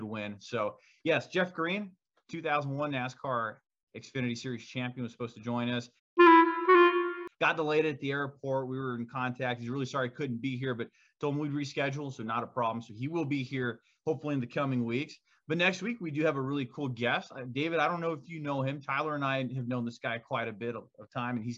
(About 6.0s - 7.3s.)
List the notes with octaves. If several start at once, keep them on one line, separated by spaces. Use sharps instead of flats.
F4
E4
F#4
F4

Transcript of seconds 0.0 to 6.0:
win. So yes, Jeff Green, 2001 NASCAR Xfinity Series champion was supposed to join us.